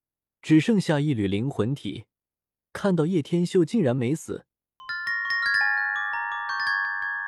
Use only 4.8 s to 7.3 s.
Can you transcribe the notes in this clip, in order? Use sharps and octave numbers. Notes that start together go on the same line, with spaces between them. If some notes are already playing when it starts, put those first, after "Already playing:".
Already playing: C6
F6 A6
C#6 A#6
C#6
A#6
F6 G#6
A6
G#5
F#6
D6
A#5
D6
C#6 G6
A6
C#6 G#6
C#6 G#6
C#6 G#6